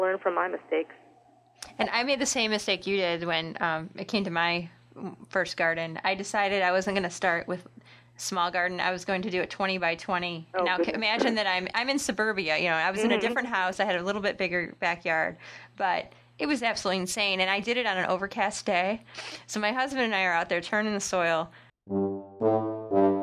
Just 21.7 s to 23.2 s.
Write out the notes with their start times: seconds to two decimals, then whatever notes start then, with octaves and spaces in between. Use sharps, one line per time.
21.90 G2
22.41 A2
22.92 G2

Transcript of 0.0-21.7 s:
learn from my mistakes. And I made the same mistake you did when um, it came to my first garden. I decided I wasn't going to start with small garden. I was going to do it 20 by 20. Oh, now goodness. imagine that I'm I'm in suburbia. You know, I was in Mm-hmm. a different house. I had a little bit bigger backyard, but it was absolutely insane. And I did it on an overcast day. So my husband and I are out there turning the soil.